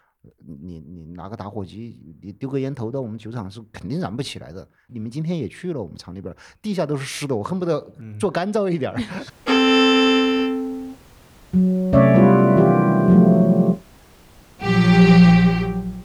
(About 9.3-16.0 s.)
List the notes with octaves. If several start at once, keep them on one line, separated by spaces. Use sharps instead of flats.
C4 A4
F#3
C3 A3 C#4 C#5 D5 E5
G3 B3 E4 F4 B4
D#3 E3 F4 G4
F3 F#3 A3
A#1 F3 F#3 G4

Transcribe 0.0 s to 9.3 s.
呃你你拿个打火机，你丢个烟头到我们酒厂是肯定燃不起来的。你们今天也去了我们厂里边，地下都是湿的，我恨不得做干燥一点儿。